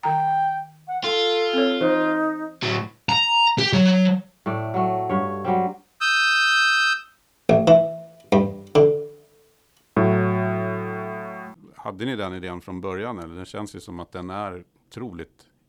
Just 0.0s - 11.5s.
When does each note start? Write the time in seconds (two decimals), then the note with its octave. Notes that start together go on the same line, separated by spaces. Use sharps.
0.03 D#3 G5 A#5
0.88 F#5
1.04 F4 A4
1.53 C4 C#5
1.81 E3 D#4 C5
2.62 A2 F#3
3.09 A#5
3.58 G4
3.73 F#3
4.46 A2 A3 D5
4.74 F#3 A3
5.09 G2 C#5
5.45 F#3 G3 C4
6.01 D#6 E6 G6
7.49 A1
7.68 E3
8.32 G2
8.75 D3
9.97 A2 F#3